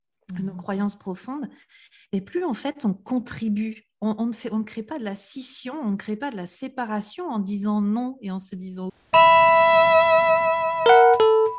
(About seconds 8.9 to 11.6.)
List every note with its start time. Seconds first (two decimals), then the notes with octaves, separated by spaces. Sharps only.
9.14 E5 B5 E7
10.86 A#4 F#5
11.20 A4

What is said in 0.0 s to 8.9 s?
nos mhm. croyances profondes, et plus en fait on contribue, on, ne fait, on ne crée pas de la scission, on ne crée pas de la séparation en disant non et en se disant